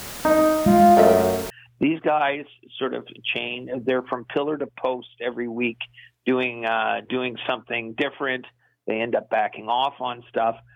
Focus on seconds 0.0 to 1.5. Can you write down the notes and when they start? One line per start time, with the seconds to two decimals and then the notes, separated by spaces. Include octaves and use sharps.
0.25 D#4
0.66 G#3 F4
0.97 F#2 A3 A#4 E5